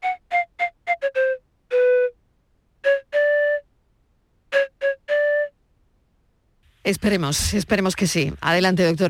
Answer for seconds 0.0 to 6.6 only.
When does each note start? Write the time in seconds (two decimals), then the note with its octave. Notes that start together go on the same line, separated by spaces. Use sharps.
0.03 F#5
0.32 F5
0.59 F5
0.87 F5
1.02 C#5
1.15 C5
1.71 B4
2.84 C#5
3.13 D5
4.53 C#5
4.82 C#5
5.09 D5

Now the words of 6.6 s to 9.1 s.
Esperemos, esperemos que sí. Adelante, doctor.